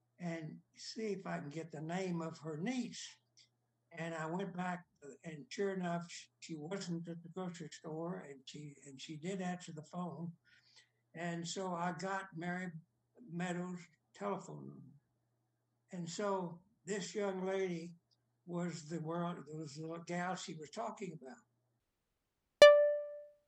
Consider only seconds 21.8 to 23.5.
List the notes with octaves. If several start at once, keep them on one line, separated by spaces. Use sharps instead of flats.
D5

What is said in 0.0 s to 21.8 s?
and see if I can get the name of her niece. And I went back, and sure enough, she wasn't at the grocery store, and she and she did answer the phone. And so I got Merrie Meadows' telephone number. And so this young lady was the world was the gal she was talking about.